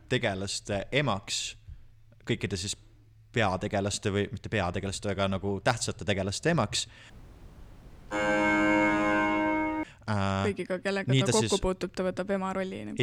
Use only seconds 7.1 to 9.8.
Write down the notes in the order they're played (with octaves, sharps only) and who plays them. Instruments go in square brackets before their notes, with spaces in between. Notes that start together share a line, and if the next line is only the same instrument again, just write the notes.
[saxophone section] D2 G#2 C5 [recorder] D#4